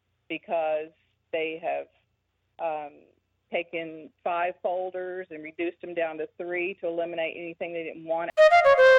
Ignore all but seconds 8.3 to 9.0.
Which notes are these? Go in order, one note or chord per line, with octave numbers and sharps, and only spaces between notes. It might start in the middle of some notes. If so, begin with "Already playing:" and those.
D#5
F5
C#5
C5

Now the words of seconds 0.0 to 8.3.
because they have um, taken five folders and reduced them down to three to eliminate anything they didn't want